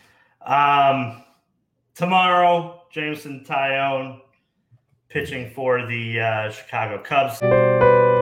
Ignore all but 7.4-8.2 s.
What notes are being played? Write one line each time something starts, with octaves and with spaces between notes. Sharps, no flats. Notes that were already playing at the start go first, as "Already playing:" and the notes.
Already playing: B2 G3 D5
C5
B4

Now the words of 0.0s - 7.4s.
Um, tomorrow, Jameson Taillon pitching for the uh, Chicago Cubs.